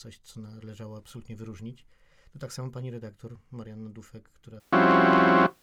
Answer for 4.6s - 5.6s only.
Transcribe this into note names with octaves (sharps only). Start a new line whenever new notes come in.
F3 G3 C4 C#4 E4 F#4